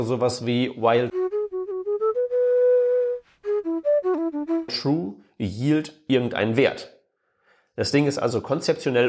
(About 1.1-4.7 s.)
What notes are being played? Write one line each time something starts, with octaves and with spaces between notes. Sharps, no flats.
F#4
G#4
F#4
G#4
F#4
G#4
A4
B4
B4
G#4
E4
D5
F#4
D4
E4
D4
E4